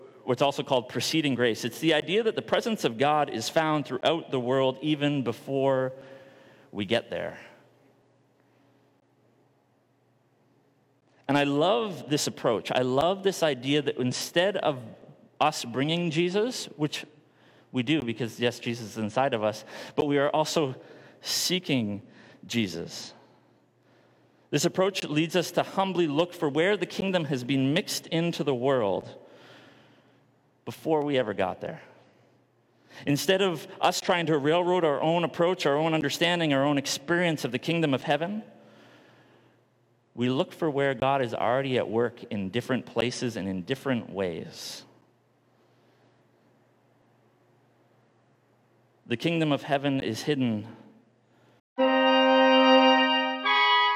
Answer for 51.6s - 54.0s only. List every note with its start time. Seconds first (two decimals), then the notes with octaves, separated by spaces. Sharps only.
51.79 C4 D#5 G5 A#5
53.45 G#4 B5 C#6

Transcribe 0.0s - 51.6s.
what's also called preceding grace. It's the idea that the presence of God is found throughout the world even before we get there. And I love this approach. I love this idea that instead of us bringing Jesus, which we do because, yes, Jesus is inside of us, but we are also seeking Jesus. This approach leads us to humbly look for where the kingdom has been mixed into the world before we ever got there. Instead of us trying to railroad our own approach, our own understanding, our own experience of the kingdom of heaven, we look for where God is already at work in different places and in different ways. The kingdom of heaven is hidden